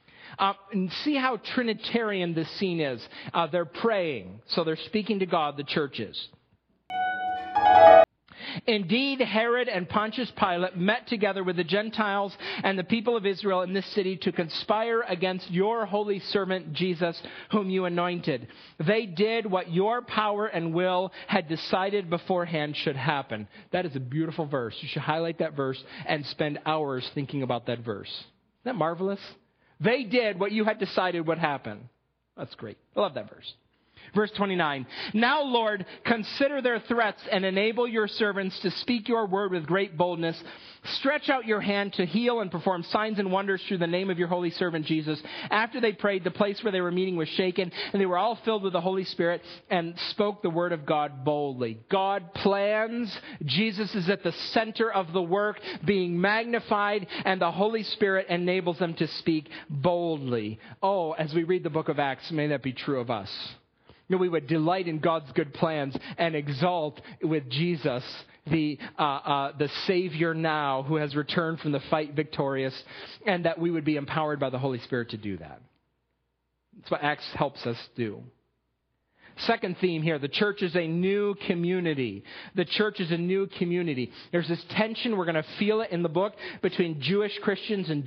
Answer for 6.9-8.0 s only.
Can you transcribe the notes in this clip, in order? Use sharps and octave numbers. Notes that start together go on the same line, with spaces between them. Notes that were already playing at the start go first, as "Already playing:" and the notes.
Already playing: F#5
G#5
F#5
E5 G#5
D#5 F#5